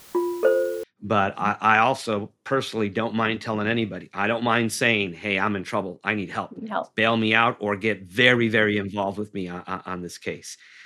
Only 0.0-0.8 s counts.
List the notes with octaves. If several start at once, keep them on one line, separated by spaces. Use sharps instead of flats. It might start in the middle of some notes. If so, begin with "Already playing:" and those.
F4
A4 C5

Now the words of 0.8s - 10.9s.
But I, I, also personally don't mind telling anybody. I don't mind saying, "Hey, I'm in trouble. I need help. Need help. Bail me out, or get very, very involved with me on, on this case."